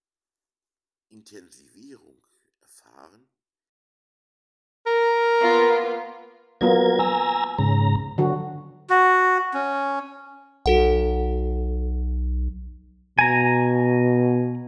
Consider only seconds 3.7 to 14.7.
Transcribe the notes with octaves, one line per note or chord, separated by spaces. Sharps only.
A#4
A#3 B3 F4
F#3 A#3 B3 F4 A#4 G#6
G#5 A#5 E6
G#2 C#3 A#5
D3 F#3 F#4
F#4
C#4
B1 F#4 A4 F#5
B2 G#5 A#5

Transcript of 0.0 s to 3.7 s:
Intensivierung erfahren.